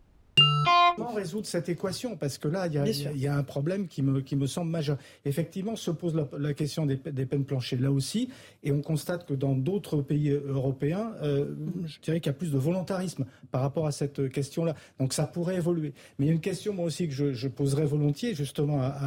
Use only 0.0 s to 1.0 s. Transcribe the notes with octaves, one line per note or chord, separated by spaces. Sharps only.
D3 E6 F7
F4 F5 C6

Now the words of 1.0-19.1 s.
comment résoudre cette équation? Parce que là, il y, a, un problème qui me, qui me semble majeur. Effectivement, se pose la, question des, peines planchées là aussi, et on constate que dans d'autres pays européens, euh, je dirais qu'il y a plus de volontarisme par rapport à cette question-là. Donc ça pourrait évoluer. Mais il y a une question, moi aussi, que je, je poserais volontiers, justement,